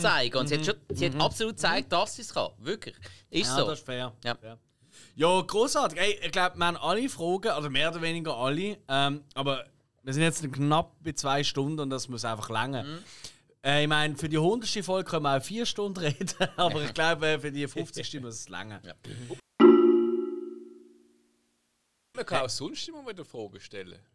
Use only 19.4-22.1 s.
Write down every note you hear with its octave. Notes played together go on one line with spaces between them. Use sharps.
A#3 D4 F4 F#4